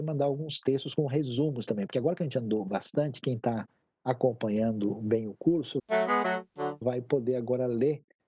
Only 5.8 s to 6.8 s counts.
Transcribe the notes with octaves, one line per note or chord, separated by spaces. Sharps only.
F#3 A3
G#3 B3
F#3 A3
D3 F#3